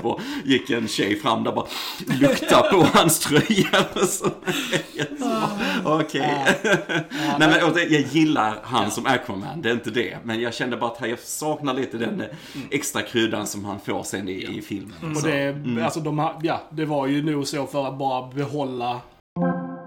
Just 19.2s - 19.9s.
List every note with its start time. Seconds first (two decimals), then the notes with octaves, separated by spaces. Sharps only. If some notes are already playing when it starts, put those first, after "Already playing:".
19.36 F3
19.42 C4